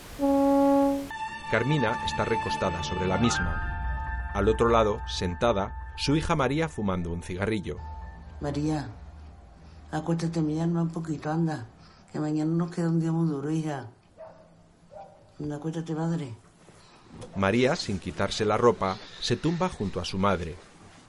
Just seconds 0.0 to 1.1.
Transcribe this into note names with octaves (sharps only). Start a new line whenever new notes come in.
C#4